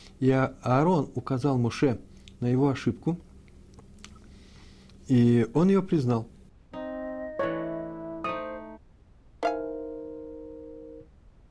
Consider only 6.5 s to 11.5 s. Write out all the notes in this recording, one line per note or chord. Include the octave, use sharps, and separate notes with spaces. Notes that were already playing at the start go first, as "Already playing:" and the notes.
C4 D#4 D#5
E3 A3 D4 E4 C#5
A3 D#4 C5 D#6
E3 D#4 A#4 C5 F5 G#5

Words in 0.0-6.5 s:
И а-, Аарон указал Муше на его ошибку, и он ее признал.